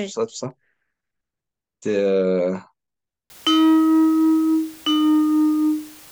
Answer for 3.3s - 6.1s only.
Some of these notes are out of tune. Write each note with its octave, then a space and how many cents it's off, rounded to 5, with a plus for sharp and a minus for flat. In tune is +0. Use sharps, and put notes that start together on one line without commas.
D#4 +40
D#4 -25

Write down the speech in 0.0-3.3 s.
tout ça, tout ça. C'est